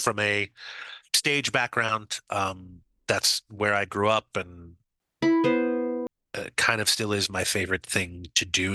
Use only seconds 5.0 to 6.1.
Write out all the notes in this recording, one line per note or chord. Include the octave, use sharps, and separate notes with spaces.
E4 B5
B3 C5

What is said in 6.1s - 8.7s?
uh, kind of still is my favorite thing to do.